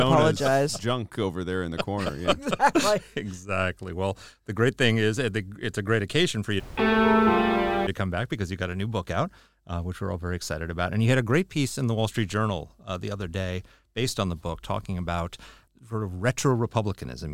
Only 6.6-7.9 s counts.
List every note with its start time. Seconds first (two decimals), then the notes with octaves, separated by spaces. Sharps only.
6.79 A3 G4 A4
6.91 A4
7.03 G#4 A#4
7.26 G3 F4 G4
7.50 F4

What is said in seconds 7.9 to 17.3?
to come back because you got a new book out, uh, which we're all very excited about. And you had a great piece in the Wall Street Journal uh, the other day based on the book talking about sort of retro republicanism.